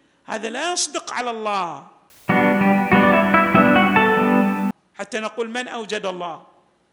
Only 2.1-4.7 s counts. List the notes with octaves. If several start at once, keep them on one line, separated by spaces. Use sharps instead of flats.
G3 B3 D4 F#4
G3 G4
G3 B3 D4 F#4
D5
E4 E5
E4 E5
G3 B3 D4 E4 E5
F#4 F#5
A4 A5
G3 B3 D4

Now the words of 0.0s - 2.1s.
هذا لا يصدق على الله